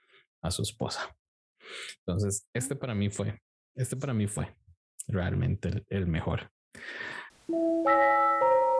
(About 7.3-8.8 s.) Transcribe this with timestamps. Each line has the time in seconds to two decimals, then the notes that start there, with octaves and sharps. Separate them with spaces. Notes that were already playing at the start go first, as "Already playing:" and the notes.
7.49 E4 E5
7.85 C#5 G#5 E6 A#6 B6
8.41 C5 A#5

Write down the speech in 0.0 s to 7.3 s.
a su esposa. Entonces, este para mí fue, este para mí fue realmente el, mejor.